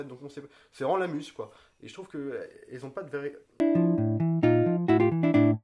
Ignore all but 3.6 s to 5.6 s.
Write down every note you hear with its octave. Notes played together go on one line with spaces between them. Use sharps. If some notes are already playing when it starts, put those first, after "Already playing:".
Already playing: D4 E4
F3
A2
E3
A#2 D#4 F4
F3
A2 E4 F#4
F4 G4
E3
D4 E4
A2 D4 E4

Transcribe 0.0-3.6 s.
Donc c'est vraiment la muse quoi. Et je trouve que elles ont pas de vrai